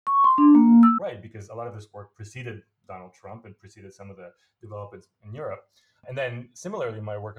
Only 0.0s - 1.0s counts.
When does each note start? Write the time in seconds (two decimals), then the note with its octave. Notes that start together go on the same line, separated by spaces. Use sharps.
0.07 C#6
0.24 C6
0.38 D4
0.55 A#3
0.83 E6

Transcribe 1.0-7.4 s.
right, because a lot of this work preceded Donald Trump and preceded some of the developments in Europe. And then similarly, my work